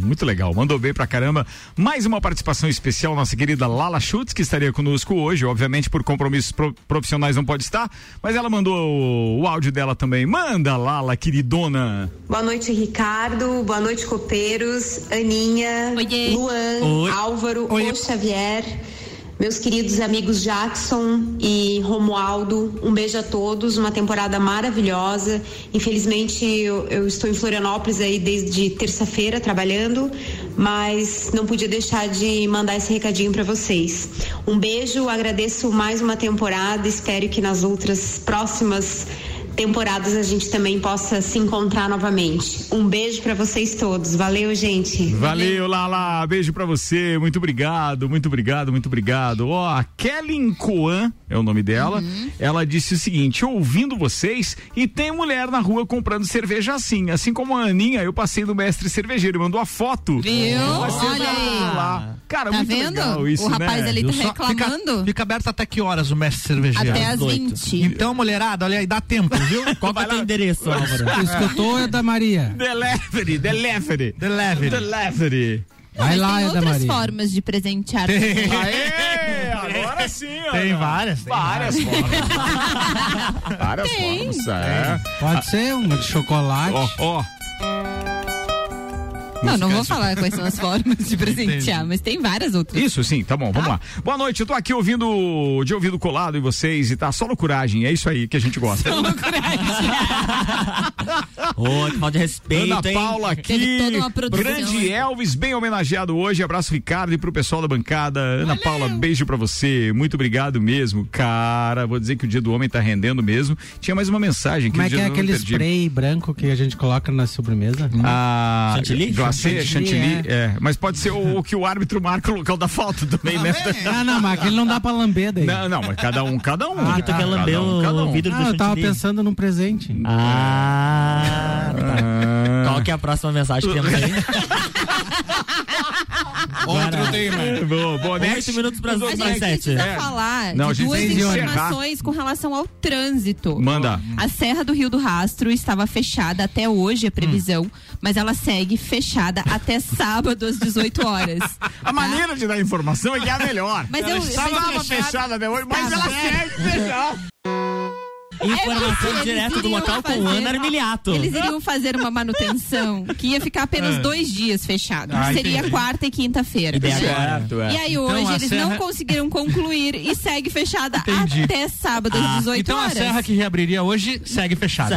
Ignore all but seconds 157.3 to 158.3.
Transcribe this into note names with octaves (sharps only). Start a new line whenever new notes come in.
F#3 B4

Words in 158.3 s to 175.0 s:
Informação Eles direto do local com o Ana Armiliato. Eles iriam fazer uma manutenção que ia ficar apenas É. dois dias fechado. Ah, Seria entendi. quarta e quinta-feira. É. E aí Então, hoje a eles serra- não conseguiram concluir e segue fechada Entendi. até sábado às 18 Então a horas. serra que reabriria hoje segue fechada.